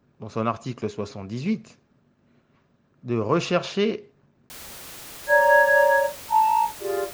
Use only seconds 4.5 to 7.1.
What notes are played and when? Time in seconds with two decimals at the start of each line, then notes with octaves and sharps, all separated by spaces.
5.27 C#5 D5 A#5 G#6
6.30 A5 A#5
6.80 F4 G4 G#4 D5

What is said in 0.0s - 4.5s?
dans son article 78, de rechercher